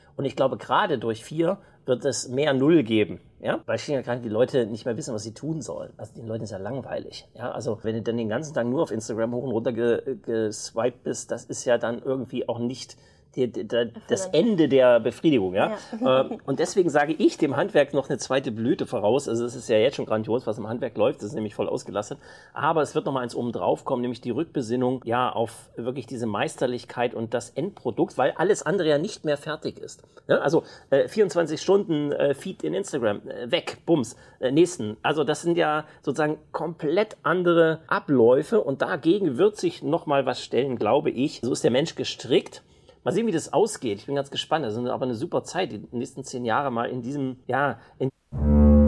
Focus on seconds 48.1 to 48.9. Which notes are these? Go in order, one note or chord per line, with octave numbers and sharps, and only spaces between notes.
D2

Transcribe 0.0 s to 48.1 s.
Und ich glaube, gerade durch 4 wird es mehr Null geben. Ja, weil schlicht die Leute nicht mehr wissen, was sie tun sollen. Also den Leuten ist ja langweilig. Ja, also wenn du dann den ganzen Tag nur auf Instagram hoch und runter geswiped bist, das ist ja dann irgendwie auch nicht die, die, die, das Ende der Befriedigung, ja. ja. Ähm, und deswegen sage ich dem Handwerk noch eine zweite Blüte voraus. Also es ist ja jetzt schon grandios, was im Handwerk läuft. Das ist nämlich voll ausgelastet. Aber es wird noch mal eins oben drauf kommen, nämlich die Rückbesinnung, ja, auf wirklich diese Meisterlichkeit und das Endprodukt, weil alles andere ja nicht mehr fertig ist. Ja, also äh, 24 Stunden äh, Feed in Instagram, äh, weg, bums, äh, nächsten. Also das sind ja sozusagen komplett andere Abläufe und dagegen wird sich noch mal was stellen, glaube ich. So ist der Mensch gestrickt. Mal sehen, wie das ausgeht. Ich bin ganz gespannt. Das ist aber eine super Zeit, die nächsten zehn Jahre mal in diesem, ja, in